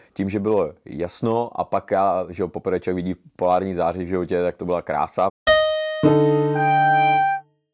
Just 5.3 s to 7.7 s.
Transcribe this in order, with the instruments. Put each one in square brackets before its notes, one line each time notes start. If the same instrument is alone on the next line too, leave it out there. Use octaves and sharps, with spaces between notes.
[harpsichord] D#5
[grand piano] D3 D#4 A4
[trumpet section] G5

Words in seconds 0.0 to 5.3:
tím, že bylo jasno a pak já, že jo, poprvé člověk vidí polární záři v životě, tak to byla krása.